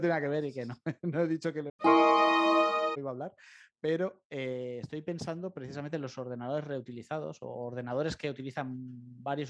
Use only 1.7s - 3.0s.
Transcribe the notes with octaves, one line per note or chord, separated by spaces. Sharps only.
E4 A#4 D#5 G#5 C6 C#6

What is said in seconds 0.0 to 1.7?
tiene que ver y que no, he dicho que lo